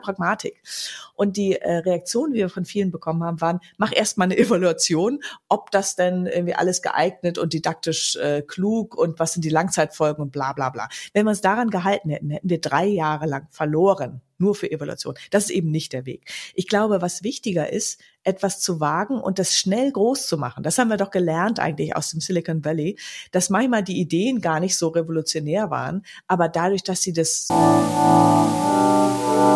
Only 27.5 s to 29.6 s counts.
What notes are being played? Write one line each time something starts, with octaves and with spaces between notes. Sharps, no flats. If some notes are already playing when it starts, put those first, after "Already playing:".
Already playing: A2 E3 B3 D4
D5
A2 E3 B3 D4
B2 G3 D4
B2 G3 D4 B4
A4
B4